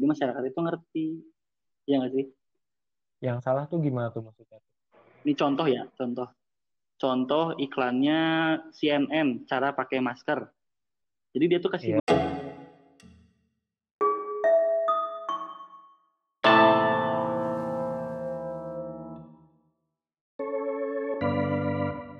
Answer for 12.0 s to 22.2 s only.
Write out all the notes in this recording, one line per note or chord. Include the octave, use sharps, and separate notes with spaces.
C#3 E3 B3
G#4
E5
D#6
C#6
D#2 A2 C3 E3 A3 E4 C5 A5
C#4 A4 C#5
G2 D3 B3 D5 F5 B5